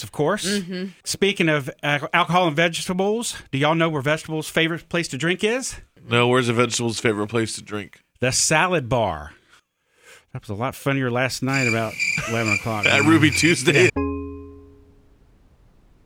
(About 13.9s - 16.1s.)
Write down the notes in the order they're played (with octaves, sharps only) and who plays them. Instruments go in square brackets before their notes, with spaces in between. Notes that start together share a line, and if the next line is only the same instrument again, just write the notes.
[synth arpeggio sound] E2 C#4 G#4 C6 D#7